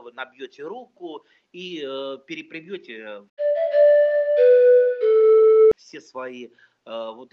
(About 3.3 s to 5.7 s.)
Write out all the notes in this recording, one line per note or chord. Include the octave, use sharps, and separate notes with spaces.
D5
E5
D5
B4
A4